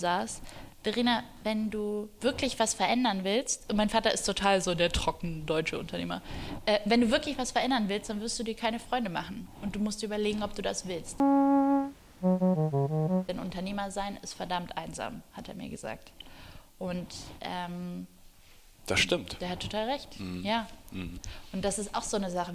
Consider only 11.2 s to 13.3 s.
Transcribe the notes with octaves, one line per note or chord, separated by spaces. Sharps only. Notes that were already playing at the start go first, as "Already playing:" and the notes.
Already playing: C#4
F#3
F#3
D#3
C#3
D#3
F#3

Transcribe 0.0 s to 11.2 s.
saß. Verena, wenn du wirklich was verändern willst, und mein Vater ist total so der trocken deutsche Unternehmer, äh, wenn du wirklich was verändern willst, dann wirst du dir keine Freunde machen. Und du musst überlegen, ob du das willst.